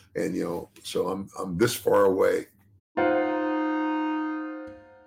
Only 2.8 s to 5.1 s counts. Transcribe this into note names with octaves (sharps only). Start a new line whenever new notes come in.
D#4 F4 C5 F#5